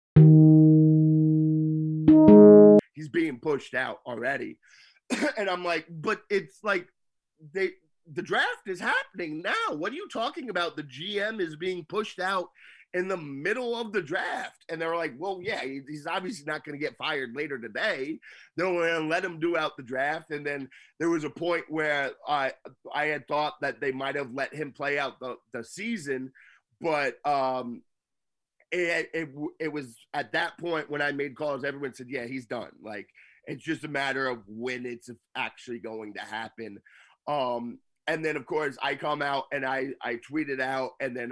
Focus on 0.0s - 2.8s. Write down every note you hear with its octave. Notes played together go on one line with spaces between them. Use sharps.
D#3
D#4
G#3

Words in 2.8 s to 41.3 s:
he's being pushed out already. and I'm like, but it's like they the draft is happening now. What are you talking about? The GM is being pushed out in the middle of the draft. And they're like, well, yeah, he's obviously not going to get fired later today. They're going to let him do out the draft. And then there was a point where I I had thought that they might have let him play out the, the season, but um, it, it it was at that point when I made calls, everyone said, "Yeah, he's done." Like it's just a matter of when it's actually going to happen. Um, and then of course I come out and I I tweeted out, and then